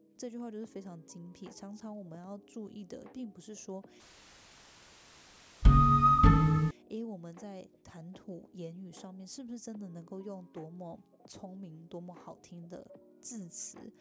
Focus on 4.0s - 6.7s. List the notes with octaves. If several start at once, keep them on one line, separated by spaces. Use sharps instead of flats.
C#3 A#3 D#6
D#3 C#4 A4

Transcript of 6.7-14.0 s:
诶，我们在谈吐言语上面是不是真的能够用多么聪明、多么好听的字词，